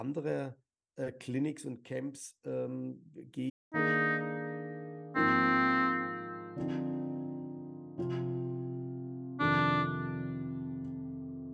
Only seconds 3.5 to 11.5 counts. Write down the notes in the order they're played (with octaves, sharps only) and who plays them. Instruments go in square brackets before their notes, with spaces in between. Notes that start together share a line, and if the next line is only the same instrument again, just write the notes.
[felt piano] D#3 A#3 D4 G#4 [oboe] D#4
[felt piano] G#2 F3 A#3 D#4 A#4 [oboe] C4
[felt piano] D3 F3 C4 D#4
C3 F3 C4 F4
[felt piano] F2 C3 D#3 [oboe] D4